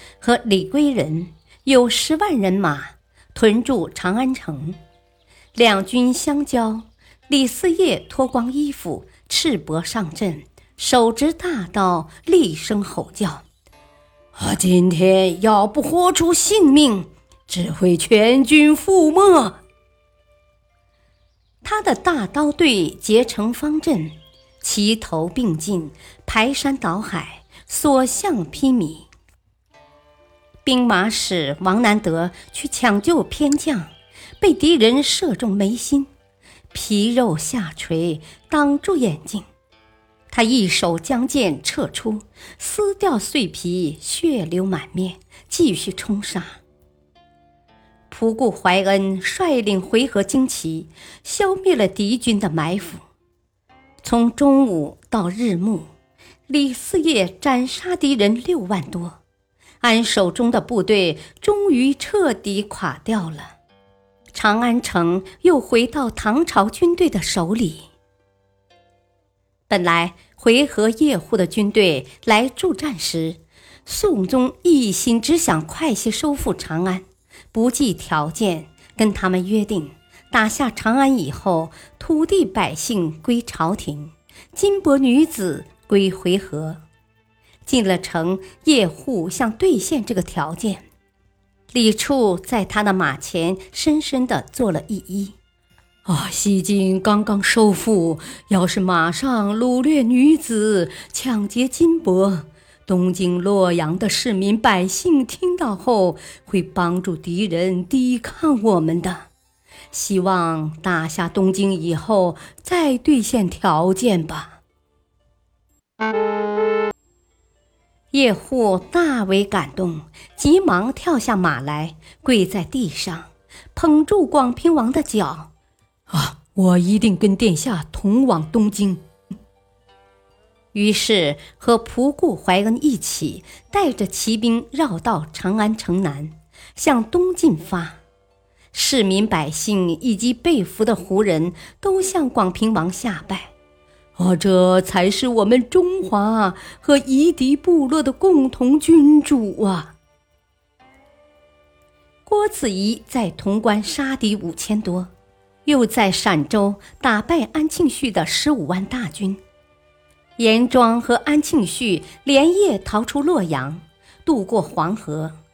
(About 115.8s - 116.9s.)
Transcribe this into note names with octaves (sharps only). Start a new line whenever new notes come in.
A3
G#3 A4
A4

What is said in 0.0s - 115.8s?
和李归仁有十万人马屯驻长安城，两军相交，李嗣业脱光衣服。赤膊上阵，手执大刀，厉声吼叫：“我！今天要不豁出性命，只会全军覆没。”他的大刀队结成方阵，齐头并进，排山倒海，所向披靡。兵马使王南德去抢救偏将，被敌人射中眉心。皮肉下垂，挡住眼睛。他一手将剑撤出，撕掉碎皮，血流满面，继续冲杀。仆固怀恩率领回纥精骑，消灭了敌军的埋伏。从中午到日暮，李嗣业斩杀敌人六万多，安守忠的部队终于彻底垮掉了。长安城又回到唐朝军队的手里。本来回纥叶护的军队来助战时，宋宗一心只想快些收复长安，不计条件，跟他们约定：打下长安以后，土地百姓归朝廷，金帛女子归回纥。进了城，叶护想兑现这个条件。李处在他的马前深深地做了一揖。啊，西京刚刚收复，要是马上掳掠女子、抢劫金帛，东京、洛阳的市民百姓听到后，会帮助敌人抵抗我们的。希望打下东京以后再兑现条件吧。